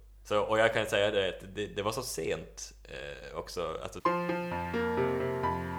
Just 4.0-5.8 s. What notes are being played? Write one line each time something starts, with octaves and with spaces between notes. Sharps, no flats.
F3 C6
F3
F2
A#3
C3
C3
F2 B5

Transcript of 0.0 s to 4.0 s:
Så, och jag kan säga det, att det, det var så sent eh, också, alltså